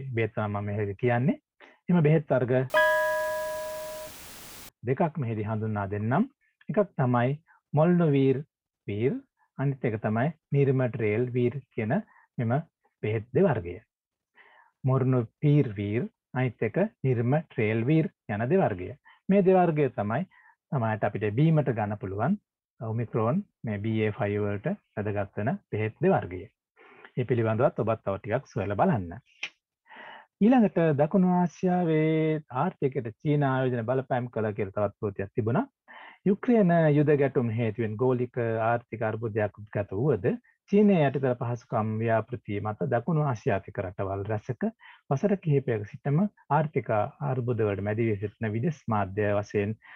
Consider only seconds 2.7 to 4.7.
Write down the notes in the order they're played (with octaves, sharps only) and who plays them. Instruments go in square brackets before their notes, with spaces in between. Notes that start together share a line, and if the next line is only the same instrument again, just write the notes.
[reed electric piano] D#5 B5 G#6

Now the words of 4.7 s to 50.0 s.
දෙකක් මෙහිදී හඳුන්වා දෙන්නම්. එකක් තමයි මොල්නොවීර් වීර් අනිත් එක තමයි නිර්මට්‍රේල් වීර් කියන මෙම බෙහෙත් දෙවර්ගය. මොර්නු පීර්වීර් අනිත් එක නිර්ම ට්‍රේල් වීර් යන දෙවර්ගය මේ දෙවර්ගය තමයි තමයිට අපිට බීමට ගන්න පුළුවන් ඔමික්‍රෝන් මේ BA5 වලට වැදගත් වෙන බෙහෙත් දෙවර්ගය. ඒ පිළිබඳවත් ඔබත් තව ටිකක් සොයලා බලන්න. ඊළඟට දකුණු ආසියාවේ ආර්ථිකයට චීන ආයෝජන බලපෑම් කළ කියලා තවත් ප්‍රෝතියක් තිබුණා. යුක්‍රේන යුද ගැටුම් හේතුවෙන් ගෝලික ආර්ථික අර්බුදයක් උද්ගත වුවද චීනය යටතර පහසුකම් ව්‍යාපෘතිය මත දකුණු ආසියාතික රටවල් රැසක වසර කිහිපයක සිටම ආර්ථික අර්බුදවලට මැදිවී සිටින විදෙස් මාධ්‍ය වශයෙන්